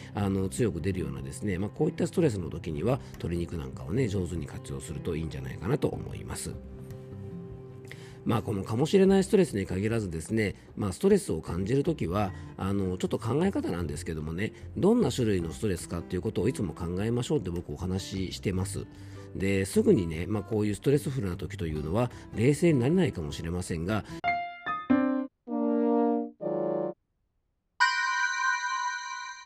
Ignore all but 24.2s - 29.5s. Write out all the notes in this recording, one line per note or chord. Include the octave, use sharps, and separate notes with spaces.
F5 C7
D#6 A6
C4 D4
A#3 D4
D#3 F#3 G#3 F4 C#5 D5
B5 C6 F#6 G6 A#6 D7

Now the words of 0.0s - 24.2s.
あの強く出るようなですね、まあ、こういったストレスの時には鶏肉なんかをね上手に活用するといいんじゃないかなと思います。まあ、このかもしれないストレスに限らずですね、まあ、ストレスを感じるときはあのちょっと考え方なんですけどもねどんな種類のストレスかということをいつも考えましょうって僕お話ししてますですぐにね、まあ、こういうストレスフルな時というのは冷静になれないかもしれませんが